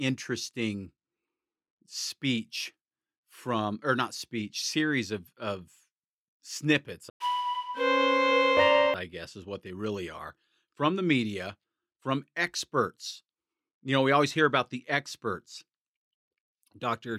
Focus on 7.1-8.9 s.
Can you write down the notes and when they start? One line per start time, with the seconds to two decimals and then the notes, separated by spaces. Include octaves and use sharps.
7.21 B5
7.77 C#4 B4 C5
8.57 D5 A#5 A#6